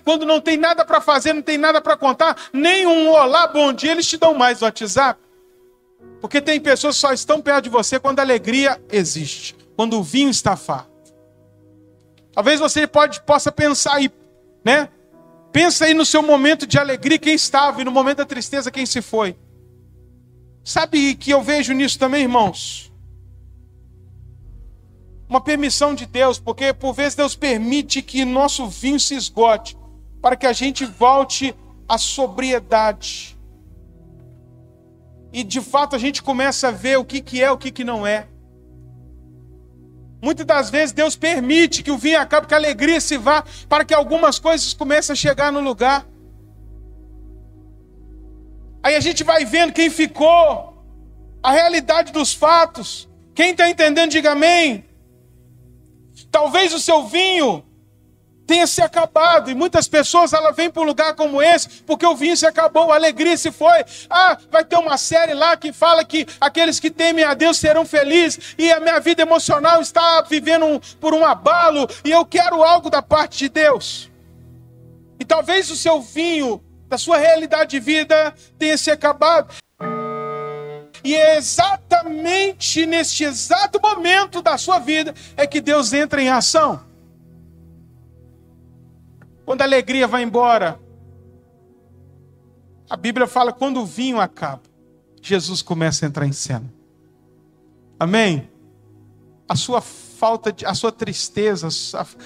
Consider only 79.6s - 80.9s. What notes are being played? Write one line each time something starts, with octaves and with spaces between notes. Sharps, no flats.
D3 F3 A#3 D#5